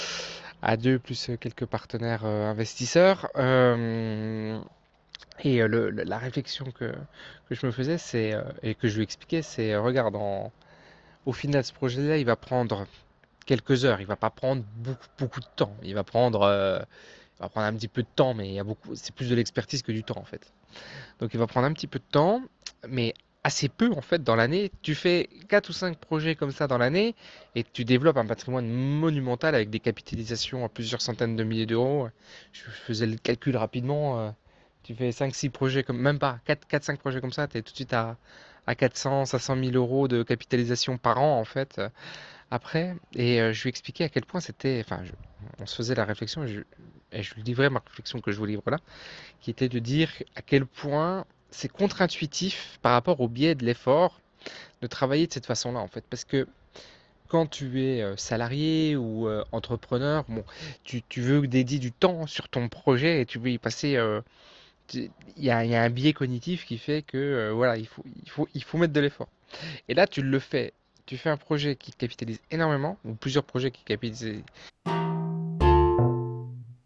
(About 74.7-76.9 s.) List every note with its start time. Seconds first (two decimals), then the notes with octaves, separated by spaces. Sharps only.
74.86 E3 G4 A#5
75.61 D2 F4 A4 A5
75.98 B2